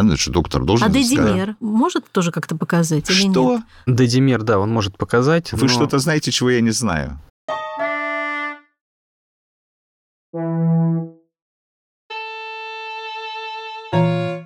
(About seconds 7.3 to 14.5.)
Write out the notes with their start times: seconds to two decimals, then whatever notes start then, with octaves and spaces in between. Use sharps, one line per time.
7.48 D#5 A5 C#6
7.79 D4 E5
10.33 E3
12.11 A4
13.93 A#2 E3 F4 C#5 A#5